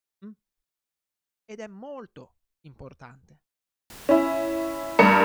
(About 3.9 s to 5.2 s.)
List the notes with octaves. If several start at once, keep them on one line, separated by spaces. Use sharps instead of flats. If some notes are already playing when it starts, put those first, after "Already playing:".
C#4 E4
A1 G2 A#4 C#7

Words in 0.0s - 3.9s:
Mm? Ed è molto importante.